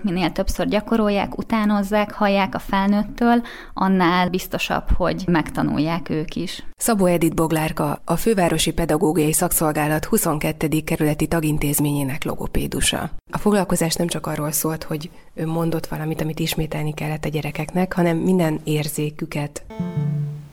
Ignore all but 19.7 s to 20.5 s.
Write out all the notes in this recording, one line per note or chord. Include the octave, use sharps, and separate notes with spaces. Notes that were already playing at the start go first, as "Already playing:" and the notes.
Already playing: A3
F3
D3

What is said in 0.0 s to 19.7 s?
minél többször gyakorolják, utánozzák, hallják a felnőttől, annál biztosabb, hogy megtanulják ők is. Szabó Edith Boglárka, a Fővárosi Pedagógiai Szakszolgálat 22. kerületi tagintézményének logopédusa. A foglalkozás nem csak arról szólt, hogy mondott valamit, amit ismételni kellett a gyerekeknek, hanem minden érzéküket